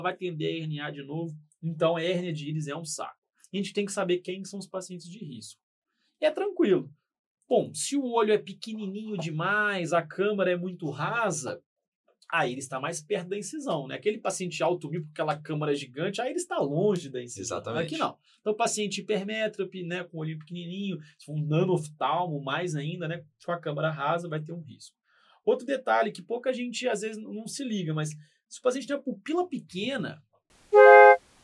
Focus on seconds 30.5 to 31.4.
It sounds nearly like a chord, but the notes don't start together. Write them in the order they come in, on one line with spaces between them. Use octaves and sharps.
G#4 C5 G#5 F5